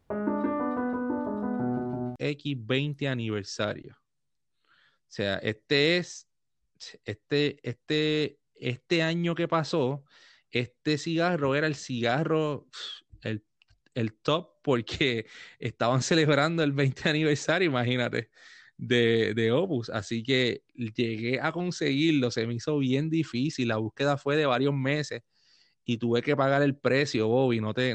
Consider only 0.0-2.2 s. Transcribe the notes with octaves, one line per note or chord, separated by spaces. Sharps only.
G#3
D4
D4
B3
B3
B3
D4
G#3
B3
B2
B2
B2